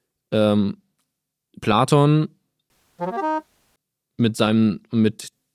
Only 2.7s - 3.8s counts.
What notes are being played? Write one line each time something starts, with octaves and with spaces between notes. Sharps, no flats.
F3
F#3
A#3
G4
D#4